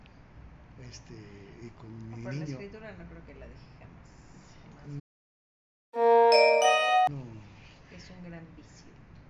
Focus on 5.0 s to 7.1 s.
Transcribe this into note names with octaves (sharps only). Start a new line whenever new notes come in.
A#3
D5 D#5
D#5 F#5